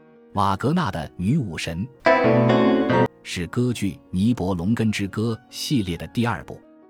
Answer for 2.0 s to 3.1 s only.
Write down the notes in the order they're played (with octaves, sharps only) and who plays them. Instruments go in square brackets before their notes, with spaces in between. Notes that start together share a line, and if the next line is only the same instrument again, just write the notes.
[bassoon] B3 [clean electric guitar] C4 E4 [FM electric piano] E5 A6 C#7
[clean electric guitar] B2 [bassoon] D3 [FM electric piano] A3 E4
[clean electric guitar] C4 C#4 F#4
[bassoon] F2 [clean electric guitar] B2 F3 G3 [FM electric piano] A#5 G6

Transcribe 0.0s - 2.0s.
瓦格纳的《女武神》